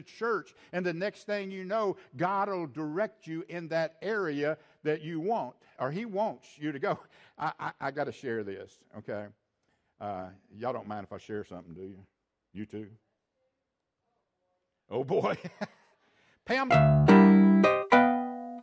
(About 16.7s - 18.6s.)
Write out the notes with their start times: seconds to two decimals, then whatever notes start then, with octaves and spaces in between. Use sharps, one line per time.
16.71 D2 E5 F5
17.08 G3 D4 E4 G4 A#4 F#5
17.64 G4 C5 D#5
17.92 B3 B4 D#5 F5 G5 B5